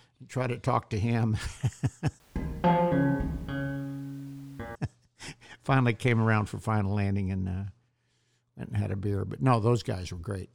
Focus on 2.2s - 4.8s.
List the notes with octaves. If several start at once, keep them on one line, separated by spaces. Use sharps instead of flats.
D#3
F3
C#3
D#3
C#3
A#2